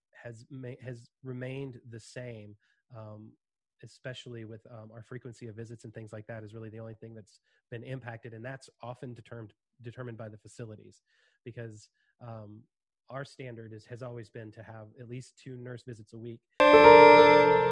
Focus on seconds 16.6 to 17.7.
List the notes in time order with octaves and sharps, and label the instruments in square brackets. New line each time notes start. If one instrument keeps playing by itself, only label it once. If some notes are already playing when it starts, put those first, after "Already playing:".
Already playing: [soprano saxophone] D4 [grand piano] C5
[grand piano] A4
A#4
A4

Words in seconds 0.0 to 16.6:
has, ma- has remained the same. Um, especially with um, our frequency of visits and things like that is really the only thing that's been impacted and that's often determined determined by the facilities because um, our standard is has always been to have at least two nurse visits a week.